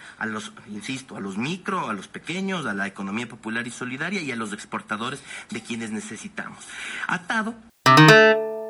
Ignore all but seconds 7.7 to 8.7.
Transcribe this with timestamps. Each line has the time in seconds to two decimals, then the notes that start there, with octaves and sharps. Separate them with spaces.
7.86 C3
7.97 D#3
8.08 A3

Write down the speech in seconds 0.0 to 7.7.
A los, insisto, a los micro, a los pequeños, a la economía popular y solidaria y a los exportadores de quienes necesitamos. Atado,